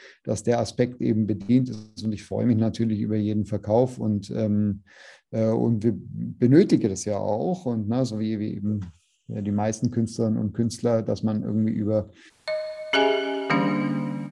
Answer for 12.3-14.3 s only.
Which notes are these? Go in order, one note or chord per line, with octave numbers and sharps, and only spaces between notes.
D#5
C#4 G4 G#4 D#5 E5 G#5
D3 E3 G3 A#3 C#4 D4